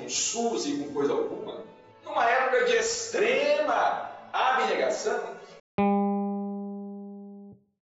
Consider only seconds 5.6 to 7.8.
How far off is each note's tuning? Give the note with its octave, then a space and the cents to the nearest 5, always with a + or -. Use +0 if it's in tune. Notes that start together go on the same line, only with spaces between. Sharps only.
G3 +40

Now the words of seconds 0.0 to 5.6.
com SUS e com coisa alguma, numa época de extrema abnegação,